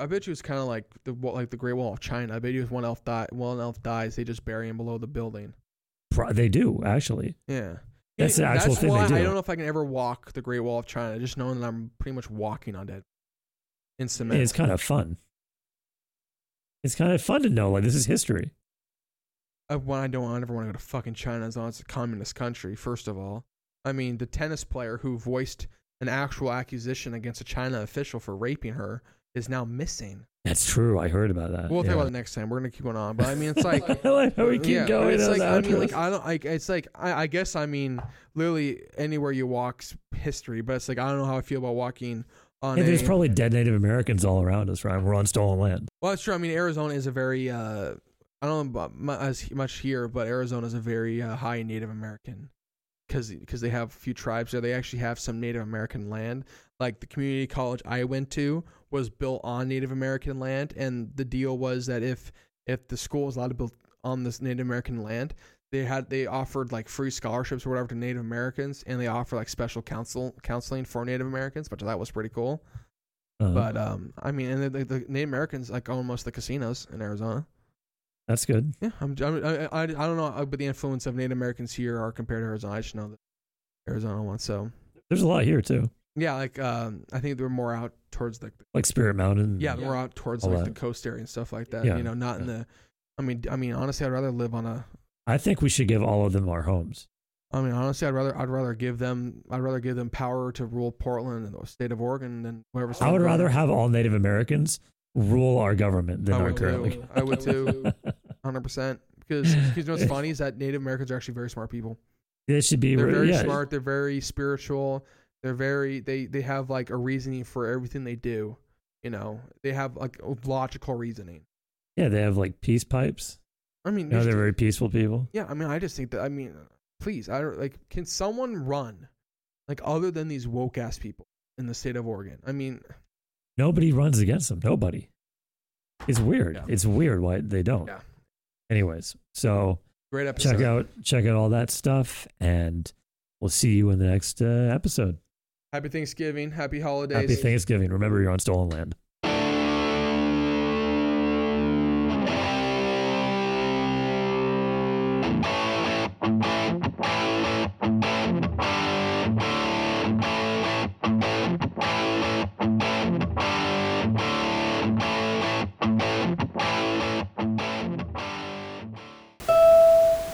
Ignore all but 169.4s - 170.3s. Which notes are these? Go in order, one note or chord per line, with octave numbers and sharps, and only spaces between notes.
E5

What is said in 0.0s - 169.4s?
I bet you it's kind of like the like the Great Wall of China. I bet you if one elf die, one elf dies, they just bury him below the building. Pri- they do actually. Yeah, That's the actual That's thing they do. I don't know if I can ever walk the Great Wall of China. Just knowing that I'm pretty much walking on dead in cement. It's kind of fun. It's kind of fun to know like this is history. I, I don't, I never want to go to fucking China as long as it's a communist country. First of all, I mean the tennis player who voiced an actual accusation against a China official for raping her is now missing. That's true. I heard about that. We'll yeah. talk about it next time. We're gonna keep going on, but I mean, it's like I like how we keep yeah, going. It's like I mean, outros. like I don't like. It's like I, I guess I mean, literally anywhere you walk's history, but it's like I don't know how I feel about walking on. Hey, a, there's probably dead Native Americans all around us, right? We're on stolen land. well, it's true. I mean, Arizona is a very. Uh, I don't know about as much here, but Arizona is a very uh, high Native American because because they have a few tribes there. They actually have some Native American land. Like the community college I went to was built on Native American land, and the deal was that if if the school was allowed to build on this Native American land, they had they offered like free scholarships or whatever to Native Americans, and they offer like special counsel counseling for Native Americans, which that was pretty cool. Uh, But um, I mean, and the, the, the Native Americans like own most of the casinos in Arizona. That's good. Yeah, I'm, I'm I, I I don't know, uh, but the influence of Native Americans here are compared to Arizona. I just know that Arizona one. So There's a lot here too, yeah, like um, I think they're more out towards the like Spirit Mountain. yeah, more out towards like that. the coast area and stuff like that. Yeah, You know, not in the. I mean, I mean, honestly, I'd rather live on a. I think we should give all of them our homes. I mean, honestly, I'd rather I'd rather give them I'd rather give them power to rule Portland and the state of Oregon than whatever. I would rather have all Native Americans rule our government than I our would currently. I would too, hundred percent. Because because you know what's funny is that Native Americans are actually very smart people. It should be They're re- very yeah. smart. They're very spiritual. They're very they they have like a reasoning for everything they do. You know, they have like logical reasoning. Yeah, they have like peace pipes. I mean, No, they're very peaceful people. yeah. I mean, I just think that. I mean, please, I don't like. Can someone run like other than these woke ass people in the state of Oregon? I mean, nobody runs against them. Nobody. It's weird. Yeah. It's weird why they don't. Yeah. Anyways, so Great episode. check out check out all that stuff, and we'll see you in the next uh, episode. Happy Thanksgiving. Happy holidays. Happy Thanksgiving. Remember, you're on stolen land.